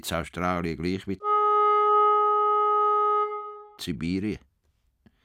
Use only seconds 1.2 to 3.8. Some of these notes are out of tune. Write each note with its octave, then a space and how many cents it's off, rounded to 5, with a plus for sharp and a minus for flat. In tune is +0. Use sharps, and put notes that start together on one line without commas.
G#4 +15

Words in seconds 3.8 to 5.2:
Sibirien.